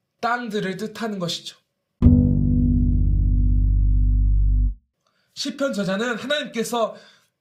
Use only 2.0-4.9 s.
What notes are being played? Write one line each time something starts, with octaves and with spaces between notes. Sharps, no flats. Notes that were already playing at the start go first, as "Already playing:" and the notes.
G1 E2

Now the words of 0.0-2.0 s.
땅들을 뜻하는 것이죠.